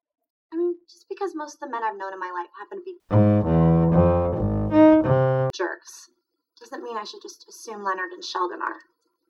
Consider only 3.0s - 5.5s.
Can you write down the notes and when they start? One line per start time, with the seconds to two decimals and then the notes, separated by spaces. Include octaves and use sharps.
3.10 G#2
3.45 E2
3.92 F2
4.37 G#1
4.72 D#4
5.04 C3